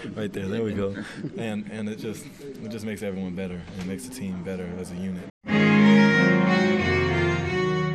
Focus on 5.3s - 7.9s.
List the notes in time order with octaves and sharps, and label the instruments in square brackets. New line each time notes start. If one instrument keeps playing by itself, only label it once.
[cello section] G#2 D#3 G#3 C#4 F4 G#4
A#4
G#2 F#3 C4 F4
F#4
F2 C3 D#3 A#3 F#4
F4
D#2 D#3 F#3 F#4